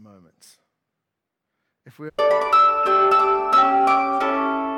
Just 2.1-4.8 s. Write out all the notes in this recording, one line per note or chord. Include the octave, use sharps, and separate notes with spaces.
D4 A4 D5
B5
D6
E6
A3 D4 G4 E6
E6
D6
C#4 G4 E6
D6
C#4 E4 A4